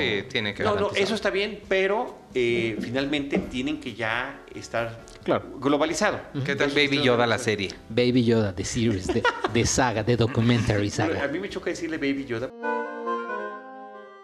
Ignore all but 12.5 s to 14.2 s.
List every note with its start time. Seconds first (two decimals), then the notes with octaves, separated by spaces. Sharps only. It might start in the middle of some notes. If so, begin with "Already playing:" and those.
Already playing: A#3
12.62 D4 B4
12.85 A#3 C5
13.06 F4 C5
13.18 A#4
13.28 G#3 B4
13.38 C5
13.50 C4
13.72 G#3
13.94 G4